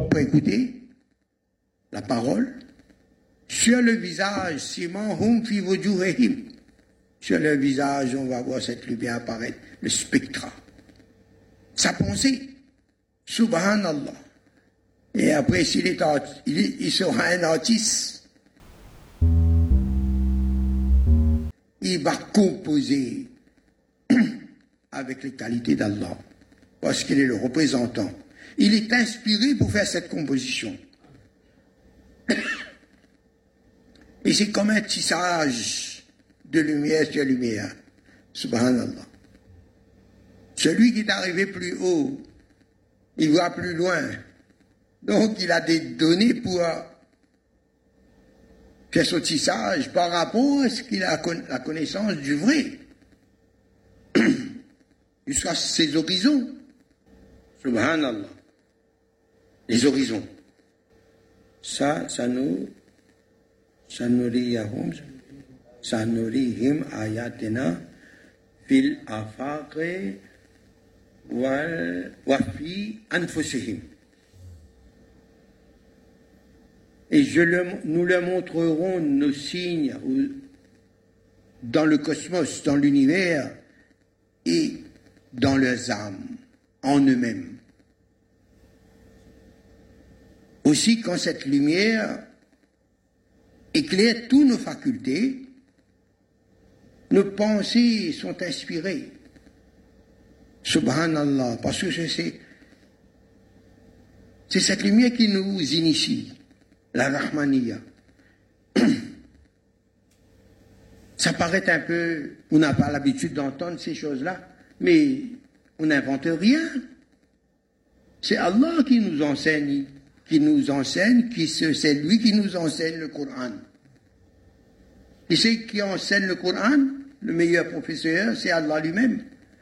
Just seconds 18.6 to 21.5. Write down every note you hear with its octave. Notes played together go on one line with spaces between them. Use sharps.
E2
C2
D#2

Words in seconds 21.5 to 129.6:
il va composer avec les qualités d'Allah, parce qu'il est le représentant. Il est inspiré pour faire cette composition. Et c'est comme un tissage de lumière sur lumière. Subhanallah. Celui qui est arrivé plus haut, il voit plus loin. Donc il a des données pour faire son tissage par rapport à ce qu'il a la connaissance du vrai. Jusqu'à ses horizons. Subhanallah. Les horizons. Ça, ça nous, ça nourrit ça ayatina fil wafi anfusihim. Et je nous leur montrerons nos signes dans le cosmos, dans l'univers et dans leurs âmes, en eux-mêmes. Aussi, quand cette lumière éclaire toutes nos facultés, nos pensées sont inspirées. Subhanallah, parce que c'est, c'est cette lumière qui nous initie la Rahmaniya. Ça paraît un peu, on n'a pas l'habitude d'entendre ces choses-là, mais on n'invente rien. C'est Allah qui nous enseigne, qui nous enseigne, qui c'est lui qui nous enseigne le Coran. Et c'est qui enseigne le Coran, le meilleur professeur, c'est Allah lui-même,